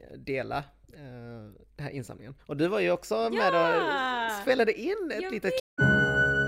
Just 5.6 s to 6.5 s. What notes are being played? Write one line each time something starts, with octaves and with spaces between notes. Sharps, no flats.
C#2 C#3 G#3 C#4 F#6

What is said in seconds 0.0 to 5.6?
dela eh, den här insamlingen. Och du var ju också med Ja! och spelade in ett jag litet vet!